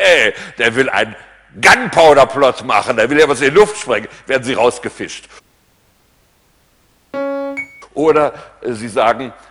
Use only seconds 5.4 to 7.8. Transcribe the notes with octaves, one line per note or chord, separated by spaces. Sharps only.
C#4
C#7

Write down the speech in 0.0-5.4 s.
der will ein Gunpowder-Plot machen, der will ja was in die Luft sprengen, werden Sie rausgefischt.